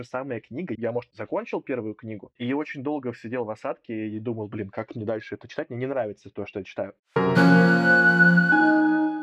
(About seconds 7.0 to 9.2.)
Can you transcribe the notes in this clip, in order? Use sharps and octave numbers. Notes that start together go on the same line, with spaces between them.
F#2 C3 A#4
F3 A#3 C#4 F#6
D#4 G#5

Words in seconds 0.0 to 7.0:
же самая книга, я, может, закончил первую книгу, и очень долго сидел в осадке и думал, блин, как мне дальше это читать, мне не нравится то, что я читаю.